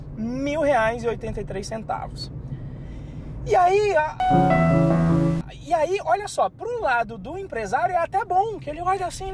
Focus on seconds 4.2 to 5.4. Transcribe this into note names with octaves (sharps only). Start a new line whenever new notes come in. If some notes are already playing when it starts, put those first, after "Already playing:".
Already playing: F#5
C#3 F3
E2 E5
C#3 E3
E2
C#3 E3